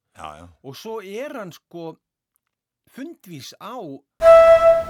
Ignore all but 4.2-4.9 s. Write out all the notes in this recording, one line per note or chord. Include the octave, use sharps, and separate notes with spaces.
E5